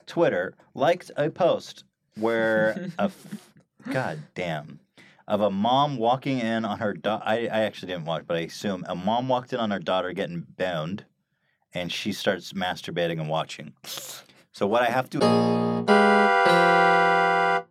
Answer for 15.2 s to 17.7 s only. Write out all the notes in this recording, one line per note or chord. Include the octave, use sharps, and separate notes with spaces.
A#1 G#4 D#5
G#3 G4 B4 F5
F3 G5